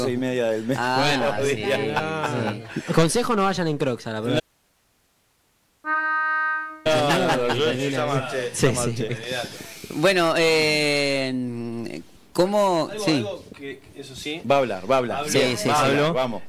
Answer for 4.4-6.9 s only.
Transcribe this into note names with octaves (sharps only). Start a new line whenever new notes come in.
D#4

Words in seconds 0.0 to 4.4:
12 y media del mes. Ah, bueno, sí. Ah, Consejo no vayan en crocs a la No, prueba.